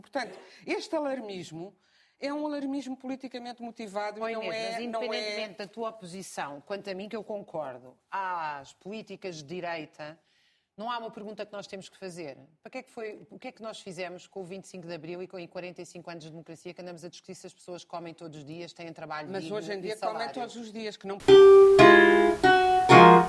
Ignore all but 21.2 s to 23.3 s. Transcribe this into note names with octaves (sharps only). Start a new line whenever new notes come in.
G4
G#3 E4 F4
F#4
F3 G#3 F4 F#4 A#4